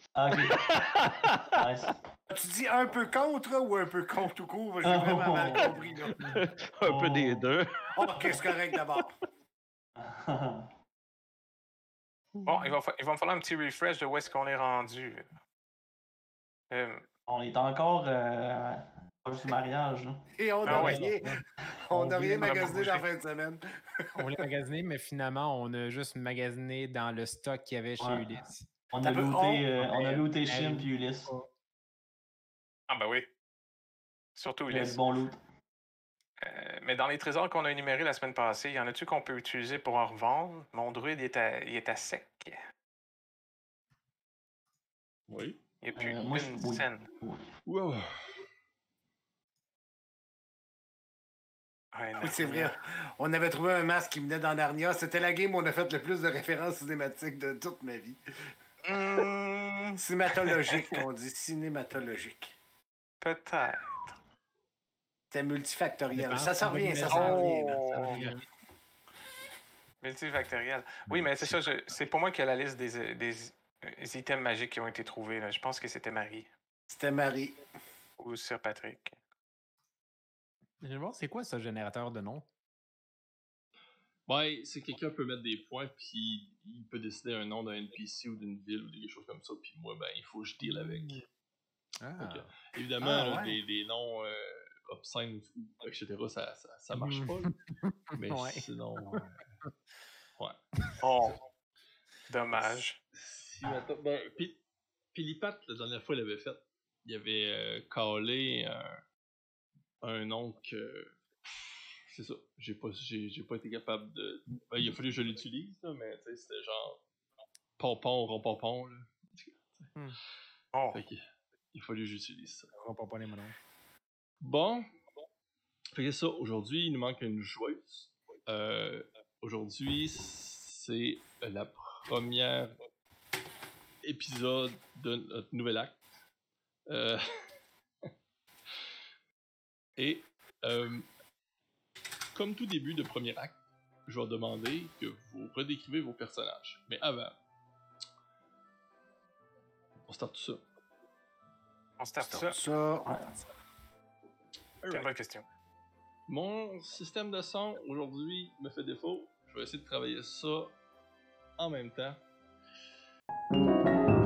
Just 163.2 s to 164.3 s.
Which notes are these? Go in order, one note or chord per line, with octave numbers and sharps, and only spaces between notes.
G#5
C2 C#3 G3 F7
C4 D#4 E4 F#4
B1 C#4 E5 A#6
G#4 E5 A5
D1 G#1 A#2 D#4 G4 E7